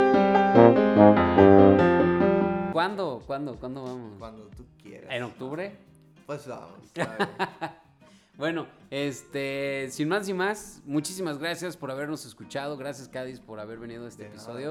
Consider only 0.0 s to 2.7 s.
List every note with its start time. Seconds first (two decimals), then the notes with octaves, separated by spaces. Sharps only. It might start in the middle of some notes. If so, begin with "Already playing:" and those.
Already playing: G#3 C4 G4
0.14 G3
0.35 G4
0.55 A#2 C4
0.76 G#3
0.96 G#2 G#3
1.17 F2
1.37 G2 G4
1.58 C4
1.79 F3
2.00 F3
2.20 G3
2.41 G3